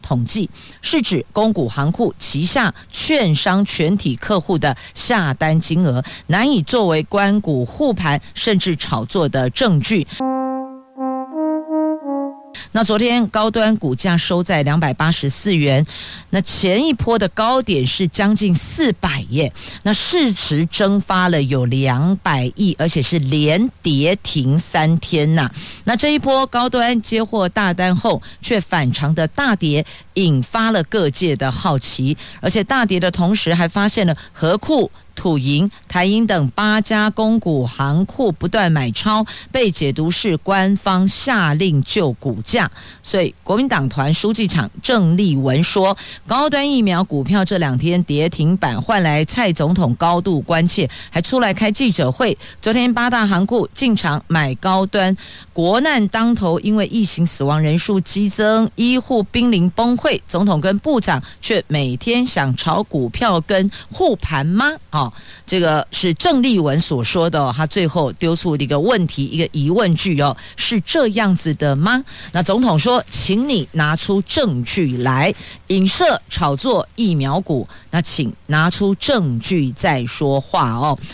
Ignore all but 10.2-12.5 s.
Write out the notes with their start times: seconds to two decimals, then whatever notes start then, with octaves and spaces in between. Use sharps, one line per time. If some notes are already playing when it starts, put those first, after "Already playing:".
Already playing: C4
10.98 C4
11.33 D#4
11.68 D#4
12.04 C#4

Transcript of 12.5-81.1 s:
那昨天高端股价收在两百八十四元，那前一波的高点是将近四百亿，那市值蒸发了有两百亿，而且是连跌停三天呐。那这一波高端接获大单后，却反常的大跌，引发了各界的好奇。而且大跌的同时，还发现了何库。土银、台银等八家公股行库不断买超，被解读是官方下令救股价。所以国民党团书记长郑丽文说，高端疫苗股票这两天跌停板，换来蔡总统高度关切，还出来开记者会。昨天八大行库进场买高端，国难当头，因为疫情死亡人数激增，医护濒临崩溃，总统跟部长却每天想炒股票跟护盘吗？啊？这个是郑丽文所说的，他最后丢出一个问题，一个疑问句哦，是这样子的吗？那总统说，请你拿出证据来，影射炒作疫苗股，那请拿出证据再说话哦。